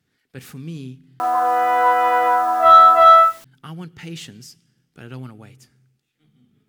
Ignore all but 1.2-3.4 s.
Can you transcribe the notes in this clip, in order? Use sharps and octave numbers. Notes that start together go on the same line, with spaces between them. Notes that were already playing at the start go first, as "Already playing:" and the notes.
Already playing: B3 E4
B4
E5
E5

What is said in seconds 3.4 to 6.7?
I want patience, but I don't want to wait.